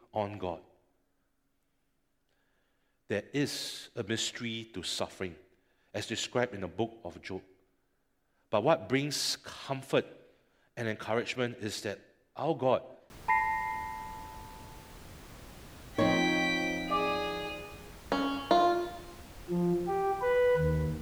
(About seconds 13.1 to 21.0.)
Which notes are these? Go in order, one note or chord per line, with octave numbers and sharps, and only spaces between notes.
A5 B5 A#6 C7
F3 C4 D#4 C#5 G5 B6
G#4 D5
C#4
F4
F3
G4
B4
D#2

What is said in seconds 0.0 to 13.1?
on God. There is a mystery to suffering, as described in the book of Job. But what brings comfort and encouragement is that our God,